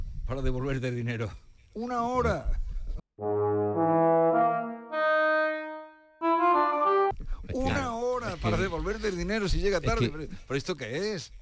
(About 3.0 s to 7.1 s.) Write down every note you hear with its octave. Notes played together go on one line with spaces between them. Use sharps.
G#2
E3
A#3
D#4
E4
F4
D4
D5
G4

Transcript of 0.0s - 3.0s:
para devolverte el dinero. Una hora.